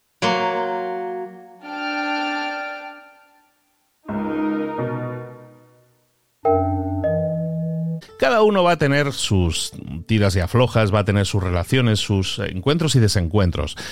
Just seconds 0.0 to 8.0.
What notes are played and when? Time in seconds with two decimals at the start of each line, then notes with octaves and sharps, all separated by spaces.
0.22 F#3 A#3 C6
1.63 D4 G5 A5 F6 D7
4.08 C#2 D#4 A#4
4.78 B2
6.45 F#2 D4 A#4 E5 G5
7.04 E3 D#5